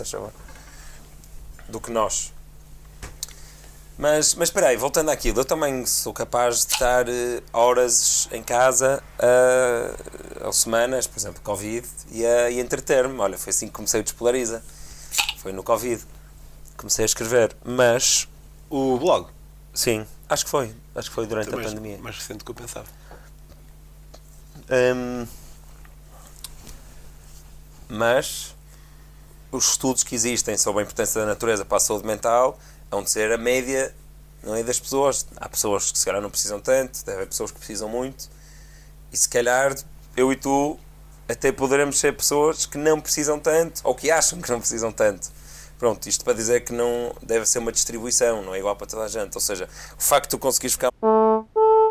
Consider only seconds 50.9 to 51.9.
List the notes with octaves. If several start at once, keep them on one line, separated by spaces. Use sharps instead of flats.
A3
A4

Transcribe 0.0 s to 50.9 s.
achava. Do que nós. Mas, mas espera aí, voltando àquilo, eu também sou capaz de estar uh, horas em casa, uh, ou semanas, por exemplo, Covid, e a e entreter-me. Olha, foi assim que comecei o Despolariza. Foi no Covid. Comecei a escrever, mas. O blog? Sim, acho que foi. Acho que foi durante a pandemia. Mais recente do que eu pensava. Um, mas os estudos que existem sobre a importância da natureza para a saúde mental vão de ser a média não é das pessoas. Há pessoas que se calhar não precisam tanto, deve haver pessoas que precisam muito, e se calhar eu e tu até poderemos ser pessoas que não precisam tanto, ou que acham que não precisam tanto. Pronto, isto para dizer que não deve ser uma distribuição, não é igual para toda a gente. Ou seja, o facto de tu conseguires ficar